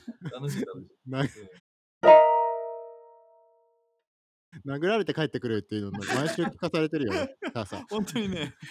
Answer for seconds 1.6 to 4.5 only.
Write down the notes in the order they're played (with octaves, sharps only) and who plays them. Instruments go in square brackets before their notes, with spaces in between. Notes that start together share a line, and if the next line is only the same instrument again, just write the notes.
[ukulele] A#4 D#5 E5 A#5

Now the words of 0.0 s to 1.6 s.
楽しい楽しい。